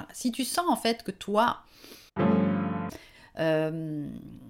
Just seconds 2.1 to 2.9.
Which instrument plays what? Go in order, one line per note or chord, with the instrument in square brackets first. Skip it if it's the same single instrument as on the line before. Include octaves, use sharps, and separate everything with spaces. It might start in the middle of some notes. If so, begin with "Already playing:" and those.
[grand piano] G2 D3 F3 A3 C#4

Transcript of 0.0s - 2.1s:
Si tu sens en fait que toi,